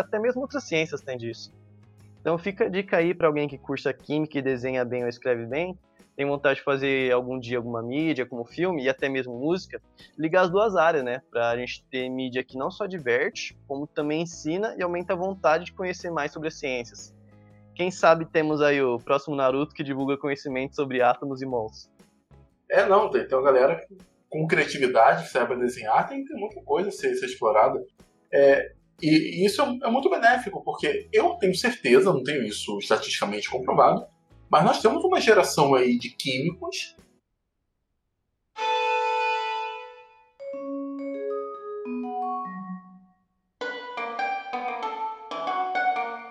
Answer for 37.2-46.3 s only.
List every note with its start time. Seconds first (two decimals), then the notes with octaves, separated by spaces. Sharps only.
38.56 A4 B4
40.40 C#5
40.53 C#4
40.99 C#5
41.14 G#4
41.30 D#6
41.55 G#4
41.85 B3
42.03 F#5
42.22 C#6
42.45 F#3
43.61 B4
43.97 A#3
44.19 G5
44.53 B3
44.68 A#3
44.83 A4
45.31 E3
45.47 F#4
45.75 F#5
45.96 A#3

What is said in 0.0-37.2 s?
até mesmo outras ciências têm disso. Então fica a dica aí para alguém que cursa química e desenha bem ou escreve bem, tem vontade de fazer algum dia alguma mídia, como filme e até mesmo música, ligar as duas áreas, né? Pra gente ter mídia que não só diverte, como também ensina e aumenta a vontade de conhecer mais sobre as ciências. Quem sabe temos aí o próximo Naruto que divulga conhecimento sobre átomos e mols. É, não, tem, tem uma galera com criatividade que sabe desenhar, tem, tem muita coisa a ser, ser explorada. É, e, e, isso é, é, muito benéfico, porque eu tenho certeza, não tenho isso estatisticamente comprovado, mas nós temos uma geração aí de químicos